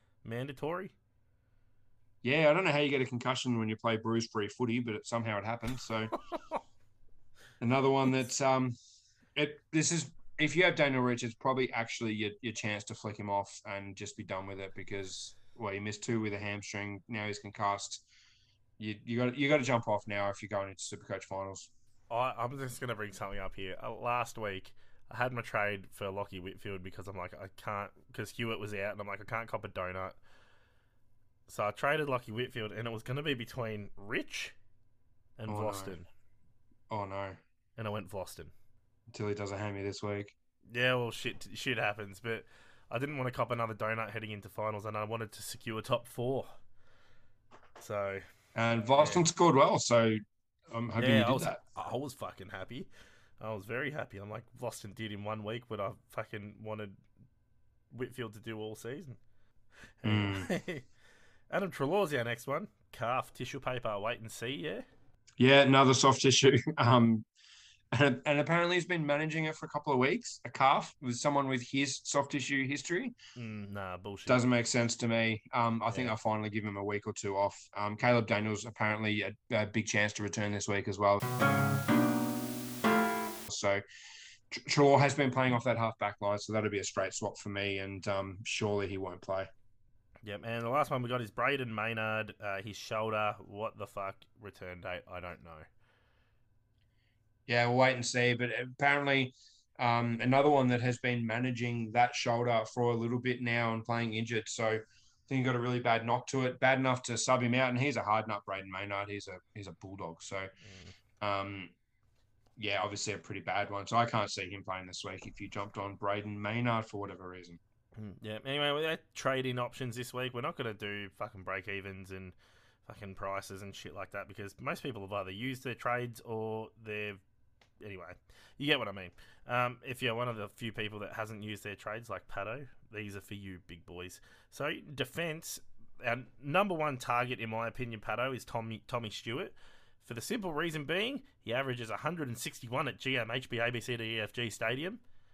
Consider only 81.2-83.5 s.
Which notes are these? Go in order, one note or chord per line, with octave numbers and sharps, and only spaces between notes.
B2
C2 G#2 C#3 C#4
B2 A#3 D4 D#4
A3 E4 F4 G4 E5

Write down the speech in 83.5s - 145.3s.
So Tr- Treloar has been playing off that half back line, so that'll be a straight swap for me. And um, surely he won't play. Yep. And the last one we got is Brayden Maynard. Uh, his shoulder. What the fuck? Return date? I don't know. Yeah, we'll wait and see. But apparently, um, another one that has been managing that shoulder for a little bit now and playing injured. So I think he got a really bad knock to it, bad enough to sub him out. And he's a hard nut, Brayden Maynard. He's a he's a bulldog. So, um, yeah, obviously a pretty bad one. So I can't see him playing this week if you jumped on Brayden Maynard for whatever reason. Mm, Yeah. Anyway, with our trade-in options this week, we're not going to do fucking break evens and fucking prices and shit like that because most people have either used their trades or they've. Anyway, you get what I mean. Um, if you're one of the few people that hasn't used their trades, like Pato, these are for you, big boys. So defense, our number one target, in my opinion, Pato, is Tommy Tommy Stewart. For the simple reason being, he averages 161 at GM HB ABCD EFG Stadium,